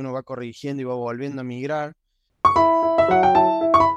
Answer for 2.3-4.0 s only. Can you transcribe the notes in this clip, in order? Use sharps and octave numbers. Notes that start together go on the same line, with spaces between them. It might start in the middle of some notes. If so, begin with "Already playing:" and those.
C#6
E4 B5
E4
E5
F#3 F#5
G5
E4 A5
E4
C#6
B5